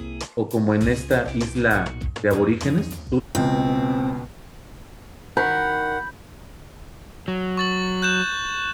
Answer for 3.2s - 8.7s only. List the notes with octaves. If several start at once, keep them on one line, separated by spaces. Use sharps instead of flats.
C#2 B2 C4
D#3 F#5 B5 G6
F#3
C#6 A6 F#7
F#6 G6 E7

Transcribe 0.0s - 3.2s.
o como en esta isla de aborígenes? ¿Tú